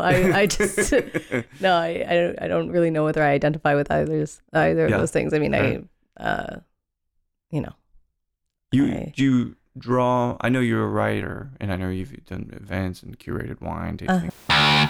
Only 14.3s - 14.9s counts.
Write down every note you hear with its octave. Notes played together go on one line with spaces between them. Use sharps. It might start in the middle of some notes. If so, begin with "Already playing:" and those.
D2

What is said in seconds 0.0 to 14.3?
I, I just no. I, I don't. I don't really know whether I identify with either either Yeah. of those things. I mean. I, uh, you know, You I- do you draw? I know you're a writer, and I know you've done events and curated wine tasting,